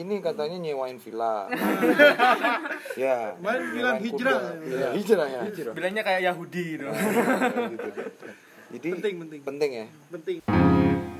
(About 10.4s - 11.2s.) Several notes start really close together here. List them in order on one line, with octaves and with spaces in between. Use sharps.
G#2 F2 C#3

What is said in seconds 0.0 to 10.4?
gini katanya nyewain villa. Ya Main bilang hijrah. Iya, hijrah ya. Bilangnya kayak Yahudi gitu Gitu. jadi penting penting. penting ya? Penting